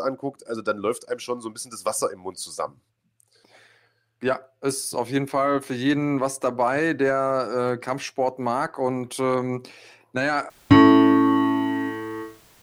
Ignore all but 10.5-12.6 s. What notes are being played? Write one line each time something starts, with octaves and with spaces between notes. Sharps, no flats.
A2 C#4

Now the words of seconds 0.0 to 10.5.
anguckt, also dann läuft einem schon so ein bisschen das Wasser im Mund zusammen. Ja, ist auf jeden Fall für jeden was dabei, der äh, Kampfsport mag und ähm, naja,